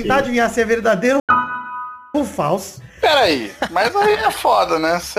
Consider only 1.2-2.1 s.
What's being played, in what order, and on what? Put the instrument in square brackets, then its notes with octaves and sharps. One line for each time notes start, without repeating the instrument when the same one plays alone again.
[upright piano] B5 D#6 F#6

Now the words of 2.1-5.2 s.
ou falso. Peraí, mas aí é foda, né? Você